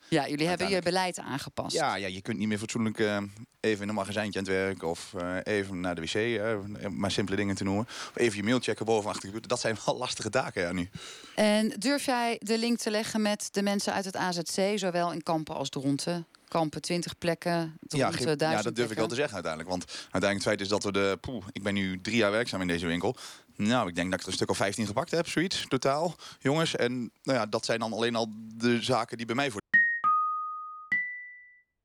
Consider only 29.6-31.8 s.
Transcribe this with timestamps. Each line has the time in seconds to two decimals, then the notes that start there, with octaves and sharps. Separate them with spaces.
29.74 A#6
30.04 D#6
30.92 B6